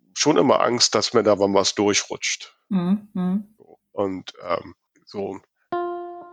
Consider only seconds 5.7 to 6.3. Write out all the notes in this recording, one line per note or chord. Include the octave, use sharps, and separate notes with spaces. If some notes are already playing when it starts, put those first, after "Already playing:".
F4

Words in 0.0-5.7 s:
schon immer Angst, dass mir da mal was durchrutscht. Mhm. Und ähm, so